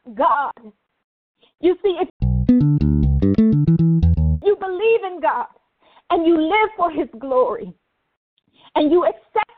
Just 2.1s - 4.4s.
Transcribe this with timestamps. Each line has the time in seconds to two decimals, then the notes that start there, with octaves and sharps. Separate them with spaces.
2.22 B1
2.49 B3
2.60 D3
2.81 D2
3.03 C#2
3.22 G2
3.38 A3
3.52 D3
3.67 E3
3.79 E3
4.02 E2
4.17 D#2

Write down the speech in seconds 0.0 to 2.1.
God. You see, if